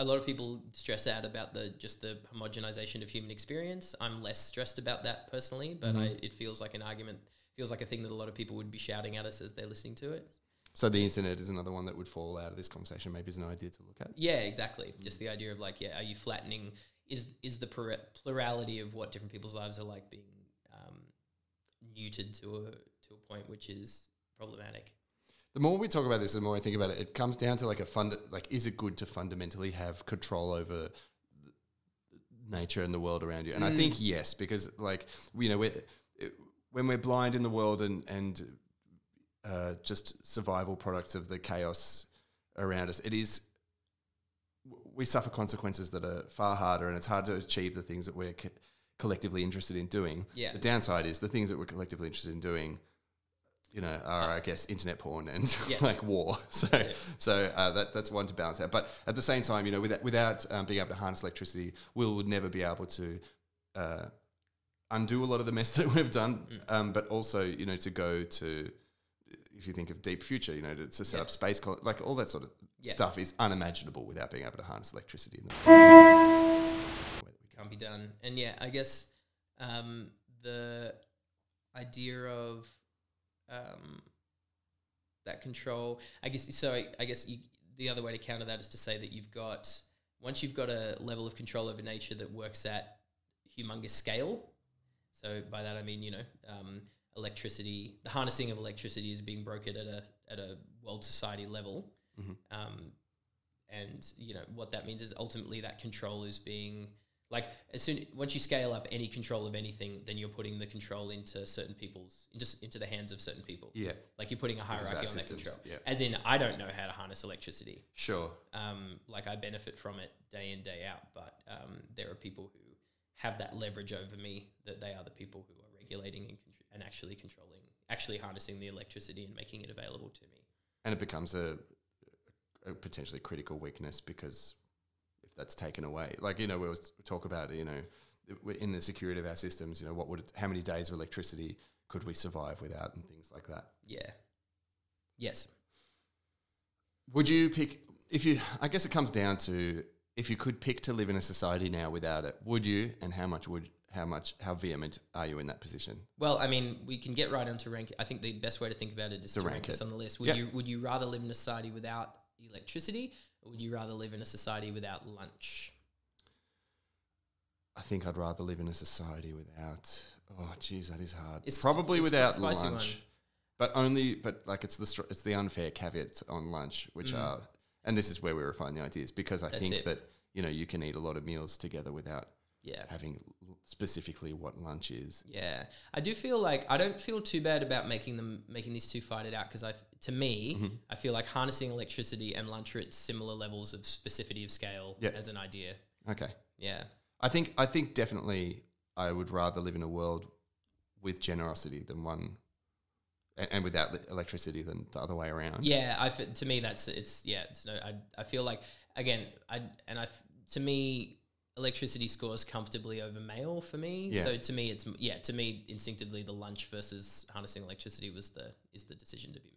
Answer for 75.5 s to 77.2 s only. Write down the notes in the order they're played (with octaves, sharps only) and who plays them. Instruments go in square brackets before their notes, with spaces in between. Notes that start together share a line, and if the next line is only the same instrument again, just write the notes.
[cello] E4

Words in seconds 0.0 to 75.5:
a lot of people stress out about the just the homogenization of human experience. I'm less stressed about that personally, but I, it feels like an argument, feels like a thing that a lot of people would be shouting at us as they're listening to it. So the internet is another one that would fall out of this conversation. Maybe is an idea to look at. Yeah, exactly. Just the idea of like, yeah, are you flattening? Is is the plurality of what different people's lives are like being um, neutered to a to a point which is problematic? The more we talk about this, the more I think about it. It comes down to like a fund. Like, is it good to fundamentally have control over nature and the world around you? And I think yes, because like you know, we're, when we're blind in the world and and uh, just survival products of the chaos around us, it is we suffer consequences that are far harder, and it's hard to achieve the things that we're co- collectively interested in doing. Yeah. The downside is the things that we're collectively interested in doing you know, are I guess internet porn and Yes. like war. So, so uh, that that's one to balance out. But at the same time, you know, without without um, being able to harness electricity, we would never be able to uh, undo a lot of the mess that we've done. Mm. Um, but also, you know, to go to if you think of deep future, you know, to, to set Yeah. up space, col- like all that sort of Yeah. stuff is unimaginable without being able to harness electricity in the